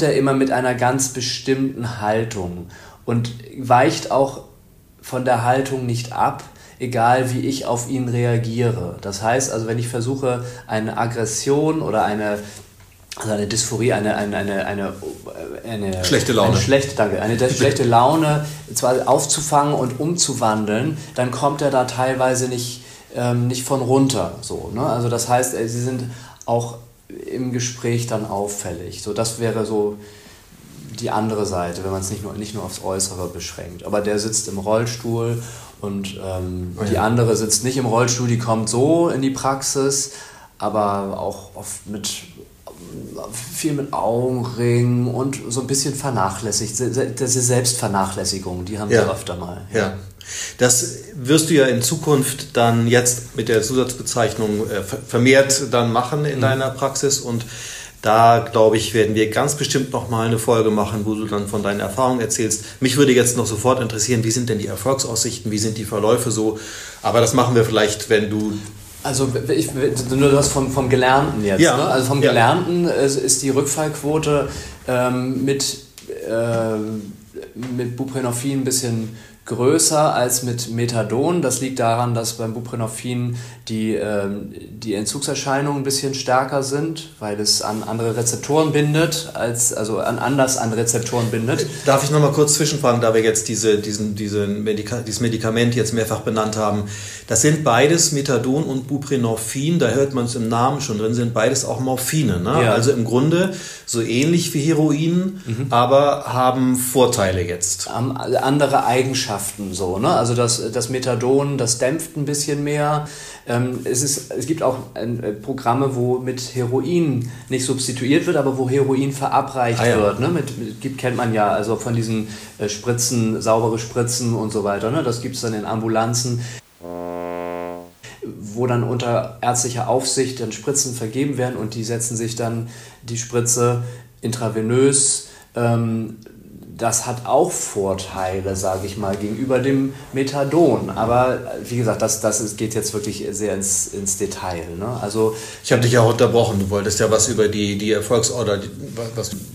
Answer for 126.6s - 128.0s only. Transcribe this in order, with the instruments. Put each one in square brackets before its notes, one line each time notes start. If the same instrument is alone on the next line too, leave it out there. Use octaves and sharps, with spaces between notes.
[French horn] F2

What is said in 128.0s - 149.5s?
wo dann unter ärztlicher Aufsicht dann Spritzen vergeben werden und die setzen sich dann die Spritze intravenös ähm, das hat auch Vorteile, sage ich mal, gegenüber dem Methadon. Aber wie gesagt, das, das geht jetzt wirklich sehr ins, ins Detail. Ne? Also, ich habe dich ja auch unterbrochen. Du wolltest ja was über die, die Erfolgsorder. Was